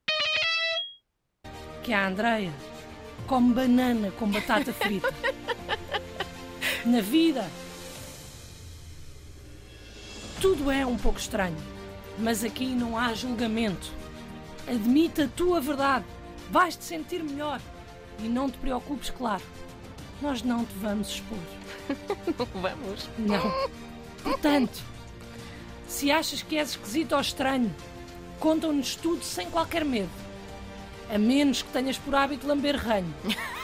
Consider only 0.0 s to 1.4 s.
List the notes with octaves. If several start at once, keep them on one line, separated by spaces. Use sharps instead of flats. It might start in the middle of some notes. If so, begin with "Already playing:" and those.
D#5
D5
D#5
D#5
E5